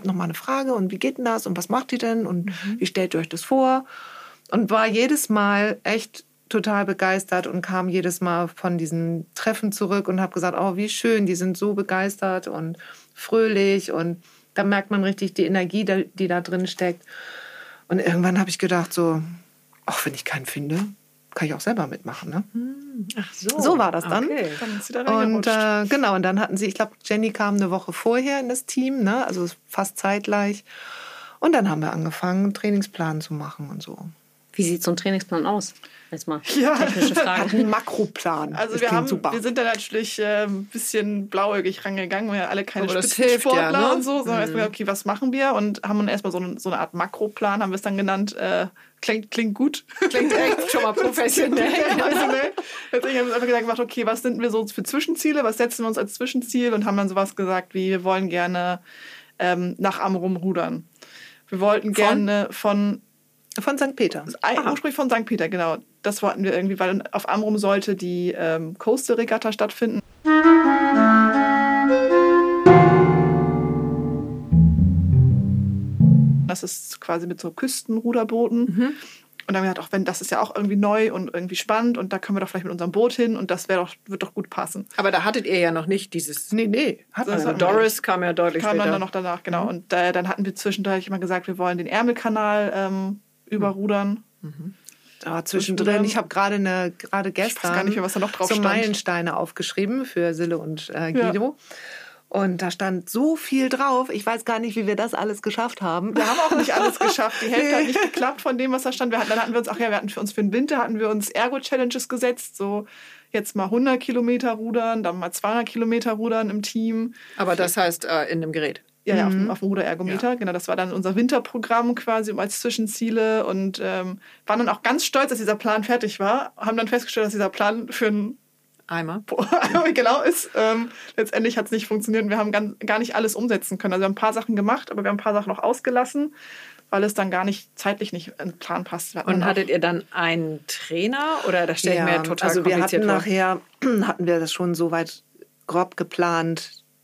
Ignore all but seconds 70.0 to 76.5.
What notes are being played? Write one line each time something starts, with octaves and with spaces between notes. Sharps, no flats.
D#4
E4
C#4
A3
C#4
C5
F4
E2 A#2 D3 F4 F#4
D#2 E3 A3
F2 D#3 F#3
C3
G2
C#3 E3 A3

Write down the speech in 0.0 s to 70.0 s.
habe noch mal eine Frage und wie geht denn das und was macht ihr denn und mhm. wie stellt ihr euch das vor? Und war jedes Mal echt total begeistert und kam jedes Mal von diesen Treffen zurück und habe gesagt, oh, wie schön, die sind so begeistert und fröhlich und da merkt man richtig die Energie, die da drin steckt. Und irgendwann habe ich gedacht, so, ach, wenn ich keinen finde, kann ich auch selber mitmachen. Ne? Hm, ach so. So war das dann. Okay. dann und äh, genau, und dann hatten sie, ich glaube, Jenny kam eine Woche vorher in das Team, ne? also fast zeitgleich. Und dann haben wir angefangen, einen Trainingsplan zu machen und so. Wie sieht so ein Trainingsplan aus? Jetzt mal ja. technische Frage. Ein Makroplan. Also das wir, haben, super. wir sind da natürlich äh, ein bisschen blauäugig rangegangen, wir alle keine Spitzensportler ja, ne? und so, sondern mhm. erstmal, okay, was machen wir? Und haben dann erstmal so, eine, so eine Art Makroplan, haben wir es dann genannt, äh, klingt, klingt gut. Klingt echt schon mal professionell. professionell. Deswegen haben wir uns einfach gemacht, okay, was sind wir so für Zwischenziele, was setzen wir uns als Zwischenziel und haben dann sowas gesagt wie, wir wollen gerne ähm, nach Amrum rudern. Wir wollten gerne von von St. Peter. Ursprünglich von St. Peter, genau. Das wollten wir irgendwie, weil auf Amrum sollte die ähm, Coastal-Regatta stattfinden.